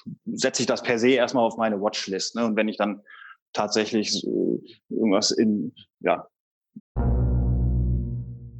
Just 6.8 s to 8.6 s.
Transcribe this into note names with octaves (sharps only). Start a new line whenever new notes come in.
B1 A#2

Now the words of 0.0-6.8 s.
setze ich das per se erstmal auf meine Watchlist. Ne? Und wenn ich dann tatsächlich irgendwas in, ja,